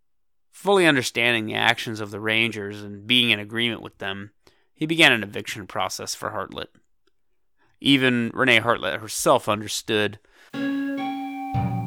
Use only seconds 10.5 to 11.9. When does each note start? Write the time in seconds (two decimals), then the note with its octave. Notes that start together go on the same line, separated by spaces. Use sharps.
10.54 C#4 C#5
10.97 G5 C#6
11.54 A#2 F3 F#3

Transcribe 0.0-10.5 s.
Fully understanding the actions of the Rangers and being in agreement with them, he began an eviction process for Hartlett. Even Renee Hartlett herself understood.